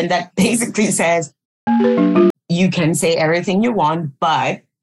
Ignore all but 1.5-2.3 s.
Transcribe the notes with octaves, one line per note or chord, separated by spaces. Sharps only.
A#3
G4 B4
F#3 D4
G3 F4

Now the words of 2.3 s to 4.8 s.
you can say everything you want, but